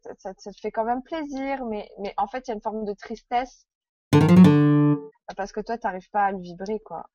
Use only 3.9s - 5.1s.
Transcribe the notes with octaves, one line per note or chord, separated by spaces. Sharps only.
D3
D#3
F3
F#3
D3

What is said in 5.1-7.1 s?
parce que toi t'arrives pas à le vibrer quoi.